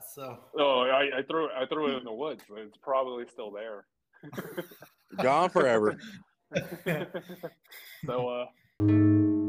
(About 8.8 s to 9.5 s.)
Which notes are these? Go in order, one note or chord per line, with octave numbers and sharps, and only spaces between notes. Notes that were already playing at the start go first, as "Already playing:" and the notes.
Already playing: G#2
A3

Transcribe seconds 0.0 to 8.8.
So Oh, I, I threw I threw it in the woods. but It's probably still there. Gone forever. so uh